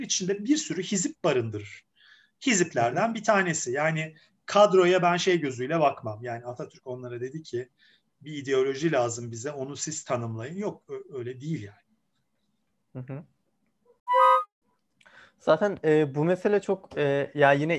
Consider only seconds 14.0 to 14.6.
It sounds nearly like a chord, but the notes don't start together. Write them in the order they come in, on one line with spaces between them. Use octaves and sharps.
B5 C5 D#6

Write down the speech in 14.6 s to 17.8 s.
Zaten e, bu mesele çok e, ya yine